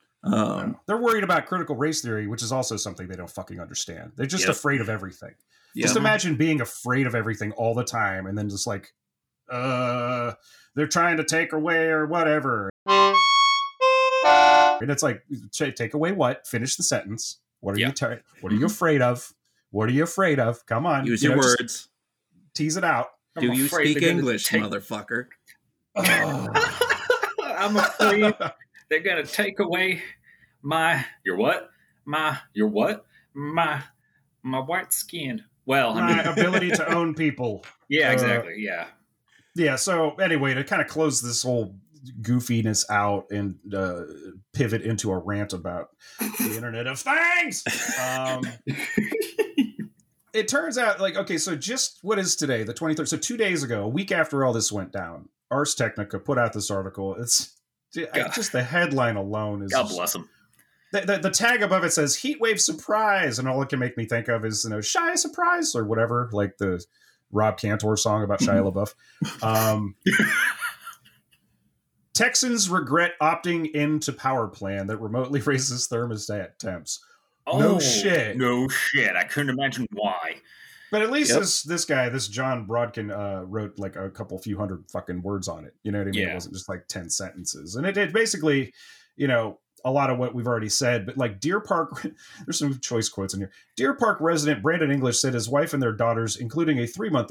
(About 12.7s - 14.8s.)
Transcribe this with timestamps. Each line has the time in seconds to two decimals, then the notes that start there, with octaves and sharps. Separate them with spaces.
12.88 G3 C6
13.14 C#6
13.81 C5
14.10 C5
14.24 D4 F4 F#4